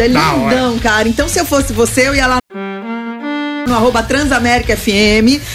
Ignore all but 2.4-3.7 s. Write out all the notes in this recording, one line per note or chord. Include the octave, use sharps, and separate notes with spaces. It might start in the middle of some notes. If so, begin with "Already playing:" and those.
G3
A#3
D4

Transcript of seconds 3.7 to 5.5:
no arroba Transamérica FM,